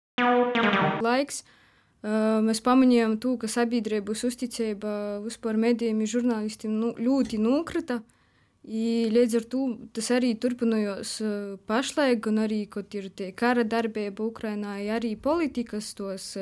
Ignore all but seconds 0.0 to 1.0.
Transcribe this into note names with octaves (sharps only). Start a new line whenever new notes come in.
B3
A#3
G#3
G3
D#3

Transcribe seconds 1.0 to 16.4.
laiks, uh, Mēs pamanījām, to, ka sabiedrības uzticība vispār medijiem un žurnālistiem nu, ļoti nokrita. Līdz ar to tas arī turpinājās pašlaik, gan arī, kad ir tie kara darbība Ukrainā, arī politikas tos